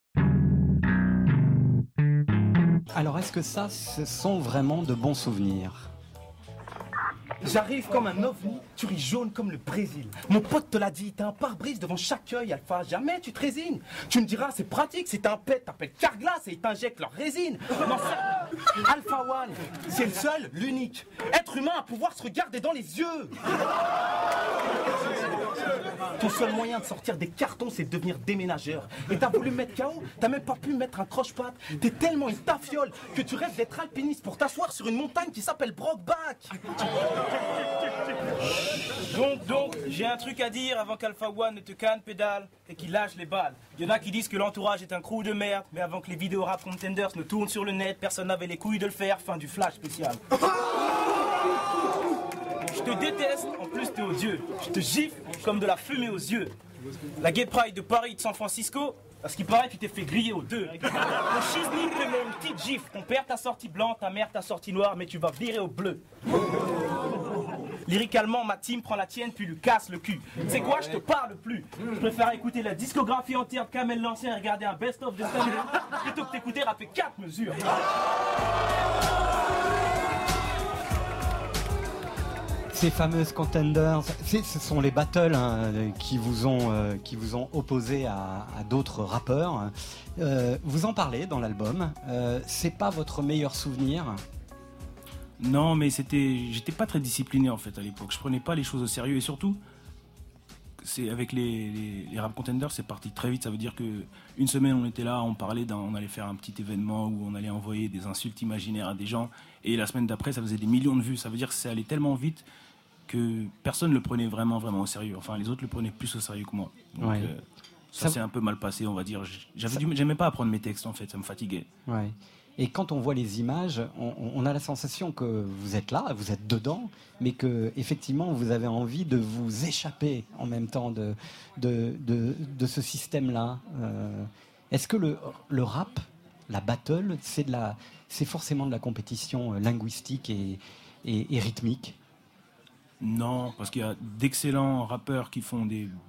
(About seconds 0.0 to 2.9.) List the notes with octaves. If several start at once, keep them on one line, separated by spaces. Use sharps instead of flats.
D#2 C#3 F#3 G3
B1 F#2
G1 B2 D3 F3
D3
G#2 F3
E1 E3 F#3 G#3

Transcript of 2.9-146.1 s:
Alors est-ce que ça, ce sont vraiment de bons souvenirs? J'arrive comme un ovni, tu ris jaune comme le Brésil. Mon pote te l'a dit, t'as un pare-brise devant chaque œil, Alpha. Jamais tu te résines. Tu me diras, c'est pratique, c'est un pet, t'appelles Carglass et ils t'injectent leur résine. Non, Alpha One, c'est le seul, l'unique. Être humain à pouvoir se regarder dans les yeux. Ton seul moyen de sortir des cartons, c'est de devenir déménageur. Et t'as voulu me mettre KO, t'as même pas pu mettre un croche-patte. T'es tellement une tafiole que tu rêves d'être alpiniste pour t'asseoir sur une montagne qui s'appelle Brockback. Donc, donc, j'ai un truc à dire avant qu'Alpha One ne te canne pédale et qu'il lâche les balles. Il y en a qui disent que l'entourage est un crew de merde, mais avant que les vidéos rap contenders ne tournent sur le net, personne n'avait les couilles de le faire. Fin du flash spécial. Je te déteste, en plus t'es odieux. Je te gifle comme de la fumée aux yeux. La Gay Pride de Paris de San Francisco, parce qu'il paraît que tu t'es fait griller aux deux. Mon chisning te met une petite gifle. Ton père t'a sorti blanc, ta mère t'a sorti noir, mais tu vas virer au bleu. Lyricalement, ma team prend la tienne puis lui casse le cul. C'est quoi, je te parle plus. Je préfère écouter la discographie entière de Kamel l'ancien et regarder un best-of de Stanley plutôt que t'écouter rapper 4 mesures. Ces fameuses contenders, ce sont les battles hein, qui vous ont euh, qui vous ont opposé à, d'autres rappeurs. Euh, vous en parlez dans l'album. Euh, c'est pas votre meilleur souvenir? Non, mais c'était, j'étais pas très discipliné en fait à l'époque. Je prenais pas les choses au sérieux et surtout, c'est avec les, les, rap contenders, c'est parti très vite. Ça veut dire que une semaine on était là, on parlait, on allait faire un petit événement où on allait envoyer des insultes imaginaires à des gens, et la semaine d'après ça faisait des millions de vues. Ça veut dire que c'est allé tellement vite que personne le prenait vraiment vraiment au sérieux. Enfin, les autres le prenaient plus au sérieux que moi. Donc, Ouais. euh, ça, Ça- s'est un peu mal passé, on va dire. J'avais j'aimais pas apprendre mes textes en fait, ça me fatiguait. Ouais. Et quand on voit les images, on, on a la sensation que vous êtes là, vous êtes dedans, mais que effectivement vous avez envie de vous échapper en même temps de de, de, de ce système-là. Euh, Est-ce que le, le rap, la battle, c'est de la, c'est forcément de la compétition euh, linguistique et, et, et rythmique? Non, parce qu'il y a d'excellents rappeurs qui font des